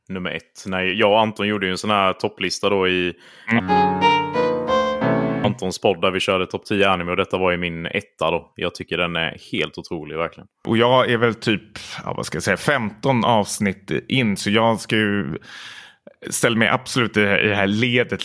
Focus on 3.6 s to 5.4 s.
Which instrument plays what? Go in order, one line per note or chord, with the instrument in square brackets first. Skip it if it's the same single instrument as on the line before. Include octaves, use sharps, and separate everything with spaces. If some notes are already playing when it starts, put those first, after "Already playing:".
Already playing: [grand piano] F#2
[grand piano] D3 F#3 [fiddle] G#4
[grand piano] D3 [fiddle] A#4
[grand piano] F3 A#3 D#4 [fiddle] B4
[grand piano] D2 [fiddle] C5
[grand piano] C3 E3 A3 C#4